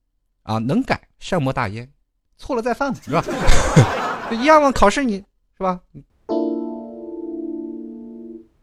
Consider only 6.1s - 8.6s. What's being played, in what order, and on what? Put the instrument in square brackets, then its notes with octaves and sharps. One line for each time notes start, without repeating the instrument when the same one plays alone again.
[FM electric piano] A#3 D4 E4 F4 A4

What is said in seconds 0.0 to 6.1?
啊，能改，善莫大焉。错了再犯，是吧？一样嘛。考试你是吧？